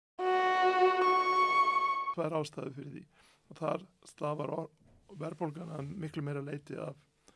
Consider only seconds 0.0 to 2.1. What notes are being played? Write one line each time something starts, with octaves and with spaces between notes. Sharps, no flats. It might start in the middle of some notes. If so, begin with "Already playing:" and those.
F#4
C#6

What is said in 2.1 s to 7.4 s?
tvær ástæðu fyrir því. Og þar stafar verðbólgana miklu meira leiti af